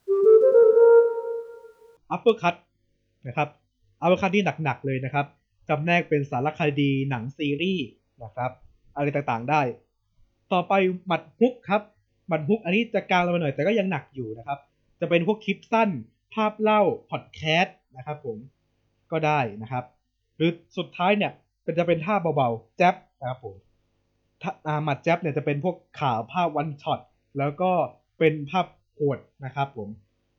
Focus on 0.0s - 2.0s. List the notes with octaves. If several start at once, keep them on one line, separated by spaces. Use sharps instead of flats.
G4
A4
C5
A#4
A4
A#4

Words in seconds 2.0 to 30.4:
upper cut นะครับ upper cut ที่หนัก ๆ เลยนะครับ จำแนกเป็นสารคดีหนังซีรีส์นะครับอะไรต่างๆได้ต่อไปหมัดฮุกครับหมัดฮุกอันนี้จะกลางลงมาหน่อยแต่ก็ยังหนักอยู่นะครับจะเป็นพวกคลิปสั้นภาพเล่าพอดแคสต์นะครับผมก็ได้นะครับหรือสุดท้ายเนี่ยจะเป็นท่าเบาๆแจ๊บนะครับผมหมัดแจ๊บเนี่ยจะเป็นพวกข่าวภาพวันช็อตแล้วก็เป็นภาพโหดนะครับผม